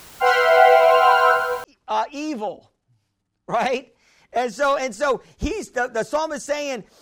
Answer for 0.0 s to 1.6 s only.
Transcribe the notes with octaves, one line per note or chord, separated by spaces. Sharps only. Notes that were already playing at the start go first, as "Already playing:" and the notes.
B4 E5 F#5 G5 C6 F6